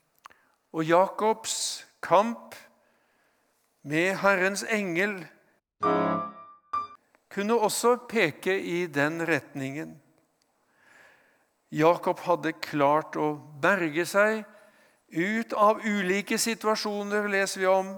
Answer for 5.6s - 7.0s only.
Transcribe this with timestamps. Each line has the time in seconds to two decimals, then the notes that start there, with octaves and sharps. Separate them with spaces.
5.82 G#2 F3 G#3 C#4 E4 D6
6.73 D6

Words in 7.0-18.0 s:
kunne også peke i den retningen. Jakob hadde klart å berge seg ut av ulike situasjoner, leser vi om